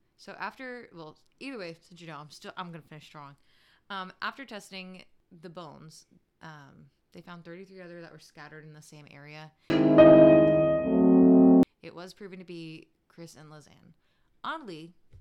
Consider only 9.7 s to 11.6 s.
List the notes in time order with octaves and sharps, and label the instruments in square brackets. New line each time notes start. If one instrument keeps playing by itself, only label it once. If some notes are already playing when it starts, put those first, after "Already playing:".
Already playing: [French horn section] D#3 G#3 C4 E4
[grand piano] D#5
[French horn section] F#3 A3 C4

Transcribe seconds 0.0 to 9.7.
So after, well, either way, since you know, I'm still, I'm gonna finish strong. Um, after testing the bones, um, they found 33 other that were scattered in the same area.